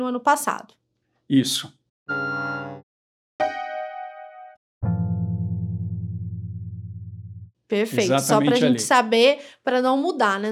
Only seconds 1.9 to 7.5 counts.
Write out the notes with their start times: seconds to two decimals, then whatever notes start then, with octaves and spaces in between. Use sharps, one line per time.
2.09 G2 C#3 F6
3.40 D#5 F#5 G5
4.83 F#2 A2 E3 F3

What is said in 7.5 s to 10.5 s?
Perfeito. Exatamente Só para a gente saber, para não mudar, né?